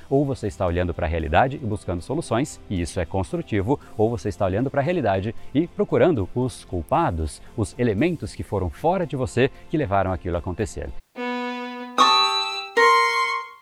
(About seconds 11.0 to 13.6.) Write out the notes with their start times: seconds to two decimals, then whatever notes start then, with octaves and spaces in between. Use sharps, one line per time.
11.16 B3
11.98 G4 A5 C#6 D#6 E6
12.77 A#4 C6 C#6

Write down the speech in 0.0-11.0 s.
Ou você está olhando para a realidade e buscando soluções, e isso é construtivo, ou você está olhando para a realidade e procurando os culpados, os elementos que foram fora de você que levaram aquilo a acontecer.